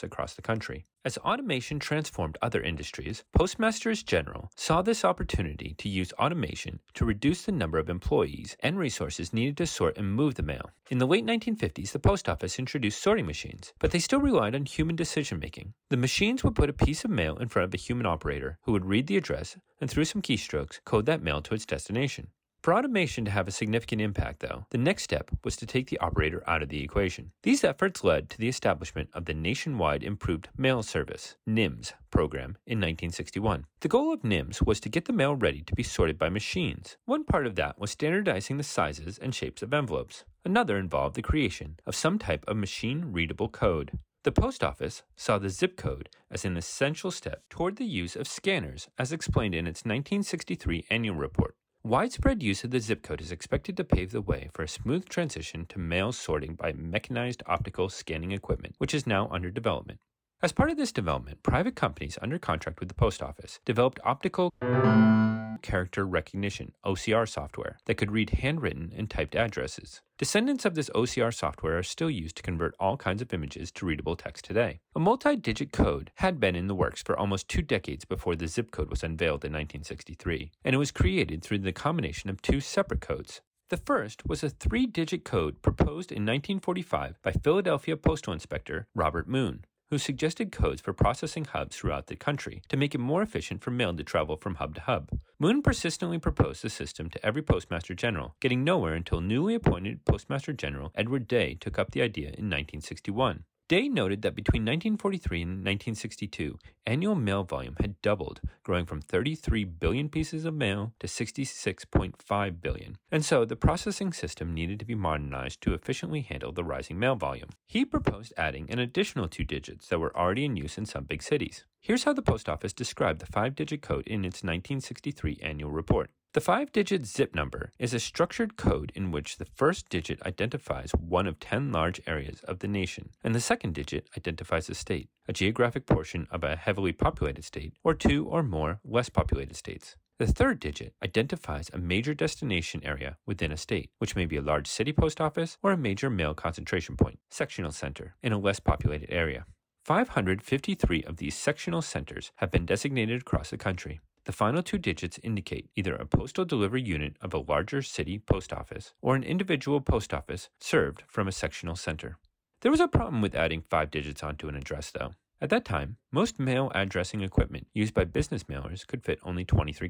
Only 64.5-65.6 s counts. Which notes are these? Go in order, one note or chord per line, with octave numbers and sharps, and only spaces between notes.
B2
C3
A2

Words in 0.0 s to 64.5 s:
across the country. As automation transformed other industries, Postmasters General saw this opportunity to use automation to reduce the number of employees and resources needed to sort and move the mail. In the late 1950s, the post office introduced sorting machines, but they still relied on human decision making. The machines would put a piece of mail in front of a human operator who would read the address and through some keystrokes code that mail to its destination. For automation to have a significant impact, though, the next step was to take the operator out of the equation. These efforts led to the establishment of the Nationwide Improved Mail Service, NIMS, program in 1961. The goal of NIMS was to get the mail ready to be sorted by machines. One part of that was standardizing the sizes and shapes of envelopes. Another involved the creation of some type of machine readable code. The post office saw the zip code as an essential step toward the use of scanners, as explained in its 1963 annual report. Widespread use of the zip code is expected to pave the way for a smooth transition to mail sorting by mechanized optical scanning equipment, which is now under development. As part of this development, private companies under contract with the post office developed optical